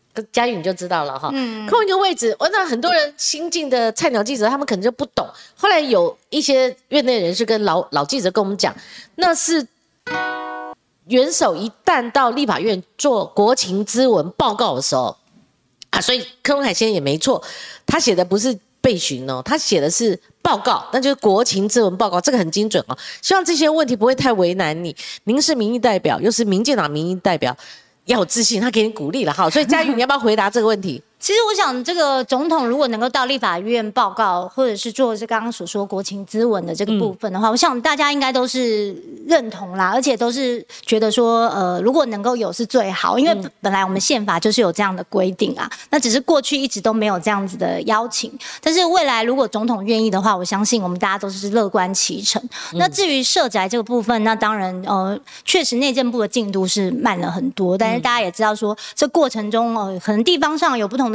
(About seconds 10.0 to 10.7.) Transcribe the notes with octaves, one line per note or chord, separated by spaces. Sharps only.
D#4 F#4 B4